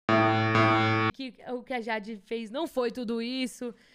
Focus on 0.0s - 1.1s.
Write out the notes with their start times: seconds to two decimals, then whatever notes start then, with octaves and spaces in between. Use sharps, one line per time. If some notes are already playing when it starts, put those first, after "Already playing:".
0.09 A2
0.55 A2